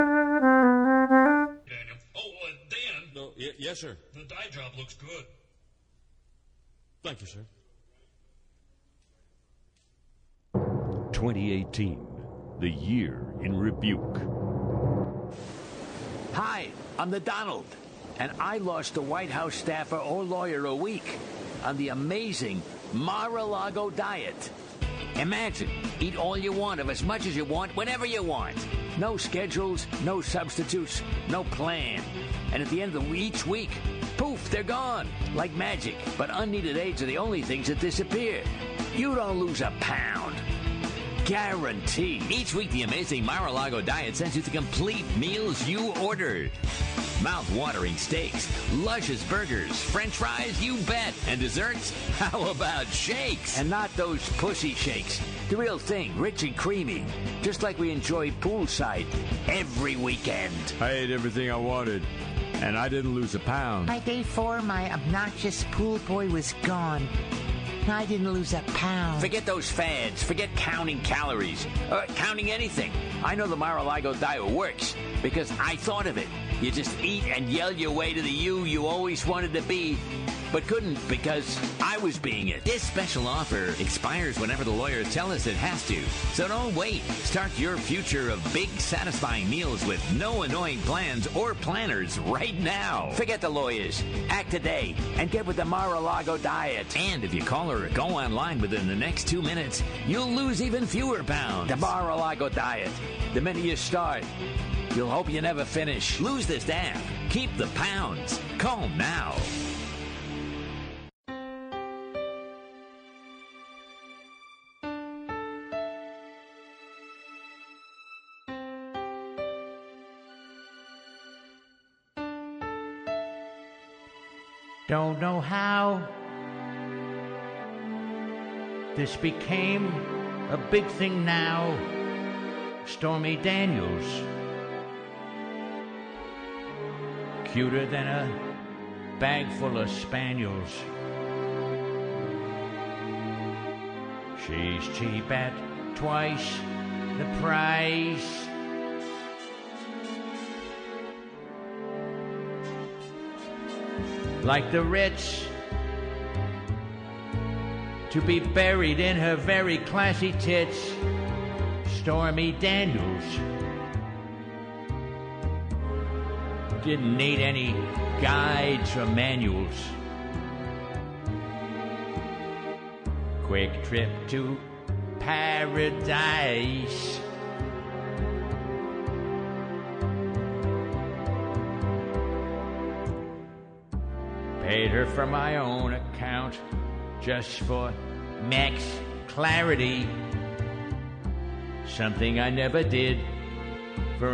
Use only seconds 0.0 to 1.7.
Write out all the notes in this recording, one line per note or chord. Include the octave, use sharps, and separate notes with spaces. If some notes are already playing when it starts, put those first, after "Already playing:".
Already playing: D4
C4
B3
C4
C4
D4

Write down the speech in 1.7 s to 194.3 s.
Daniel. Oh, uh, Dan. No, y- yes, sir. The dye job looks good. Thank you, sir. 2018, the year in rebuke. Hi, I'm the Donald, and I lost a White House staffer or lawyer a week on the amazing Mar-a-Lago diet. Imagine, eat all you want of as much as you want, whenever you want. No schedules, no substitutes, no plan. And at the end of each week, poof, they're gone, like magic. But unneeded aids are the only things that disappear. You don't lose a pound. Guaranteed. Each week, the amazing Mar-a-Lago diet sends you the complete meals you ordered. Mouth-watering steaks, luscious burgers, french fries, you bet. And desserts? How about shakes? And not those pussy shakes. The real thing, rich and creamy. Just like we enjoy poolside every weekend. I ate everything I wanted, and I didn't lose a pound. By day four, my obnoxious pool boy was gone. I didn't lose a pound. Forget those fads. Forget counting calories. Or counting anything. I know the Mar-a-Lago diet works because I thought of it. You just eat and yell your way to the you you always wanted to be, but couldn't because I was being it. This special offer expires whenever the lawyers tell us it has to. So don't wait. Start your future of big, satisfying meals with no annoying plans or planners right now. Forget the lawyers. Act today and get with the Mar-a-Lago diet. And if you call or go online within the next two minutes, you'll lose even fewer pounds. The Mar-a-Lago diet. The minute you start, you'll hope you never finish. Lose this damn. Keep the pounds. Call now. Don't know how this became a big thing now. Stormy Daniels. Cuter than a bag full of spaniels. She's cheap at twice the price. Like the rich, to be buried in her very classy tits, Stormy Daniels. Didn't need any guides or manuals. Quick trip to paradise. Paid her from my own account just for max clarity. Something I never did for